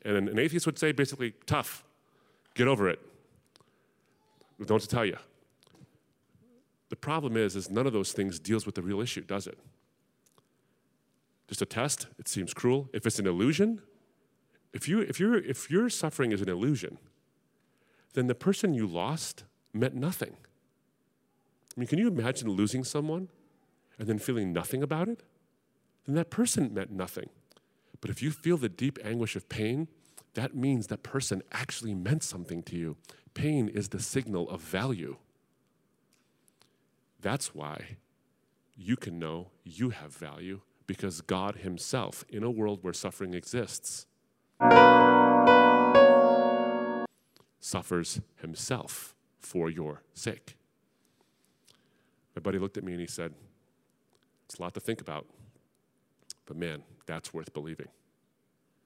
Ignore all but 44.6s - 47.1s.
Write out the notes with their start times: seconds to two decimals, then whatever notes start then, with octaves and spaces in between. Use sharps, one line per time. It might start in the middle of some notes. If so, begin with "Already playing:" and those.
Already playing: B2 F#3 A#3 D4
44.71 A#4
44.76 B4
45.00 B4
45.47 B4
45.95 C#5